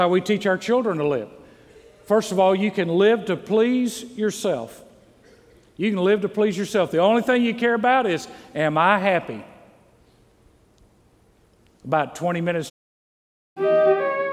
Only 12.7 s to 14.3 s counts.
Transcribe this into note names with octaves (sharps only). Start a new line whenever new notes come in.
G4 D#5
C#5